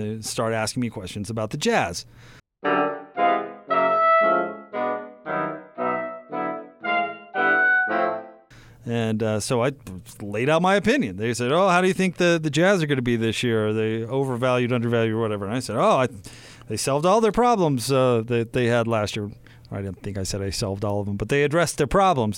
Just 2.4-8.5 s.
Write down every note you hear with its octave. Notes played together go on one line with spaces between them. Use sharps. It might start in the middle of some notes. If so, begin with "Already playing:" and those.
F#2 D3 G3
C3 E3 G#3 B3 F5
C#3 F#3 A#3 E5
A2 F3 G#3 C#4
B2 G#3 B3 D4
G2 D#3 F#3 B3 E4
B2 F#3 B3 D#4 E5
D3 F#3 B3 E4
A2 E3 G#3 F5
D3 G3 B3 E4 F#5
A2 F3 A3 C4 E4